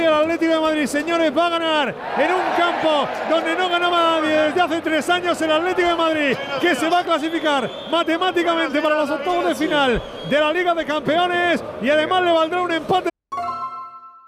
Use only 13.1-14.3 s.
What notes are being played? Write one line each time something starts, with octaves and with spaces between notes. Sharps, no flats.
C#6
F5
E6
C6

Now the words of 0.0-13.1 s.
El Atlético de Madrid, señores, va a ganar en un campo donde no ganaba nadie desde hace tres años el Atlético de Madrid, que se va a clasificar matemáticamente para los octavos de final de la Liga de Campeones y además le valdrá un empate